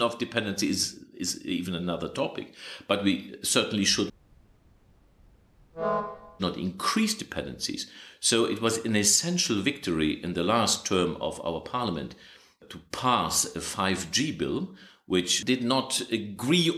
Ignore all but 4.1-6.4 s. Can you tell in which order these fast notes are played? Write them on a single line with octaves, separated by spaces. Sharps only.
E3 A2 G#3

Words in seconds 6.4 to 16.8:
not increase dependencies. So it was an essential victory in the last term of our parliament to pass a 5G bill, which did not agree